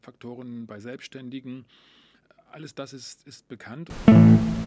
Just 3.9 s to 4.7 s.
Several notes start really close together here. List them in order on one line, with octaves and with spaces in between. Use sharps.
A3 A2 E3